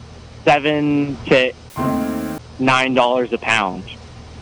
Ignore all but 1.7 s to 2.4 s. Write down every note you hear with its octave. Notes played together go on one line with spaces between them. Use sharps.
D#2 D#3 A3 C4 D#4 C6